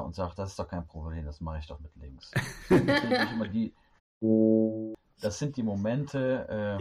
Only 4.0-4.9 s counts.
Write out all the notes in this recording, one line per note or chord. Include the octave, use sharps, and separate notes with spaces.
A2